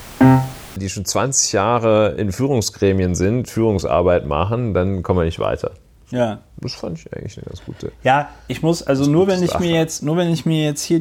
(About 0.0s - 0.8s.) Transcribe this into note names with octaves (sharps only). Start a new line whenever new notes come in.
C3